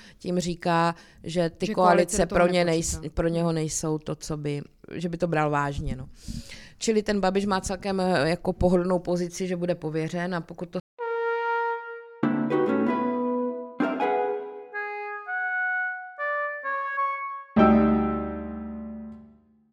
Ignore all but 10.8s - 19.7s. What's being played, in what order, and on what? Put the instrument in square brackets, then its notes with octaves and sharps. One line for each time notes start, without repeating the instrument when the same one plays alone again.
[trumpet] A#4
[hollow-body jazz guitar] D3 A#3 C4 D4 E4
D#4 F#4 G4 B4
A2 A3 C#4
B3 E4 B4
C4 D4 G#4 A#4 E5
G#4 B4 F#5 G#5
[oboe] G#4
F#5
D5
C#5
C#6
[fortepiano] D2 G3 D#4 G5 E6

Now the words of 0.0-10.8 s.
Tím říká, že ty že koalice pro, ně nej, pro něho nejsou to, co by, že by to bral vážně. No. Čili ten Babiš má celkem eh, jako pohodlnou pozici, že bude pověřen a pokud to